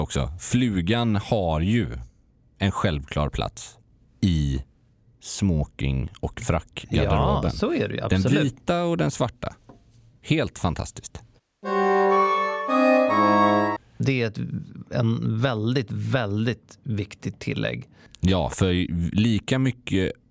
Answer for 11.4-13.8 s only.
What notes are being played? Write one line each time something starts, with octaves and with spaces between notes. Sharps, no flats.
G3 F#4 C5 C#5
A4 D5 C#6
C4 D4 D#5 G#5 D#6
G#2 E4 A#5 C#6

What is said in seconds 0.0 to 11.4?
också, flugan har ju en självklar plats i smoking och frackgarderoben. ja, så är det ju Den absolut. vita och den svarta. Helt fantastiskt.